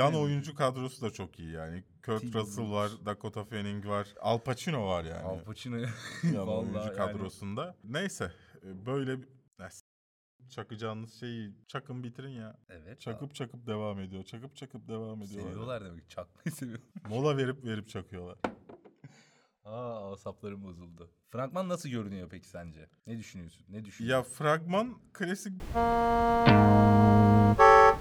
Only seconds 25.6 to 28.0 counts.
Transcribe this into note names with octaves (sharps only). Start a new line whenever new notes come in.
A#3
C2 G#2
G4 A4 C#5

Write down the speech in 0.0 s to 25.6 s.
yan oyuncu kadrosu da çok iyi yani. Kurt Tim Russell var, Dakota Fanning var, Al Pacino var yani. Al Pacino yan vallahi oyuncu yani. kadrosunda. Neyse e, böyle çakacağınız şeyi çakın bitirin ya. Evet. Çakıp çakıp devam ediyor. Çakıp çakıp devam ediyor. Seviyorlar demek. Çakmayı seviyor. Mola verip verip çakıyorlar. Aa asaplarım bozuldu. Fragman nasıl görünüyor peki sence? Ne düşünüyorsun? Ne düşünüyorsun? Ya fragman klasik